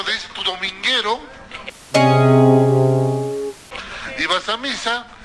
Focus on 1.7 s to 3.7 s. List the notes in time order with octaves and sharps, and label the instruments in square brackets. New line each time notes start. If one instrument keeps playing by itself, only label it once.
[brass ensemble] C3 [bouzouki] C#4 G#4 D#5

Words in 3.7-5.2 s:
ibas a misa,